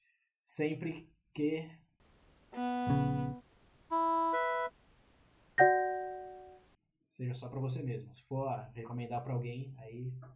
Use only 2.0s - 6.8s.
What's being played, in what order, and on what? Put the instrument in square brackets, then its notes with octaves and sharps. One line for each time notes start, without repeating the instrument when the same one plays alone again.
[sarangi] B3
[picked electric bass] A#1 C#3
[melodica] E4
B4 E5
[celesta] F#4 D5 F#5 G6 A#6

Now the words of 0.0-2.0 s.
Sempre que